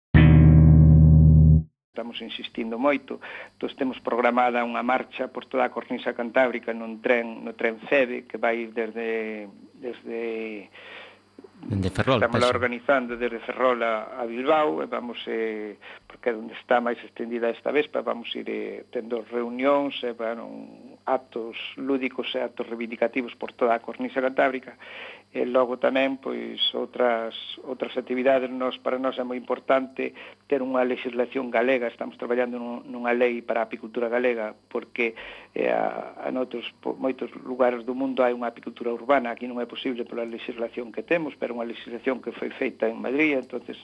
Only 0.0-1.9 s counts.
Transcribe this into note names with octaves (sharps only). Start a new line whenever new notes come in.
D#2 B2 D3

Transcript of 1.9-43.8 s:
estamos insistindo moito. Entón, temos programada unha marcha por toda a Cornisa Cantábrica nun tren, no tren Febe, que vai desde, desde Dende Ferrol. Estamos penso. organizando desde Ferrol a, a Bilbao, e vamos, eh, porque é onde está máis extendida esta vespa, vamos ir eh, tendo reunións, e bueno, actos lúdicos e actos reivindicativos por toda a cornisa cantábrica, e logo tamén pois outras outras actividades nos para nós é moi importante ter unha legislación galega, estamos traballando nun, nunha lei para a apicultura galega porque eh, a, a noutros po, moitos lugares do mundo hai unha apicultura urbana, aquí non é posible pola legislación que temos, pero unha legislación que foi feita en Madrid, entonces